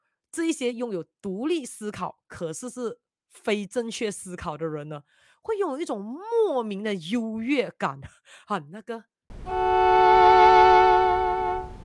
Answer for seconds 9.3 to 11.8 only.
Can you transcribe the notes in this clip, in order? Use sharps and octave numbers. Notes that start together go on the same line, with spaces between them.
F#4 A4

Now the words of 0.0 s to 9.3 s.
这一些拥有独立思考，可是是非正确思考的人呢，会拥有一种莫名的优越感。啊，那个。